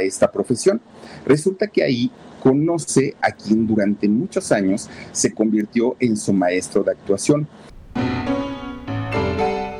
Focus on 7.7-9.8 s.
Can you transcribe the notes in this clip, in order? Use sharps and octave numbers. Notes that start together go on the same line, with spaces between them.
A#1 F2 B2
B3 C#4 C#5
A1
F1 G3 A4 D5 C7 E7
G3 A4 F#5 D#7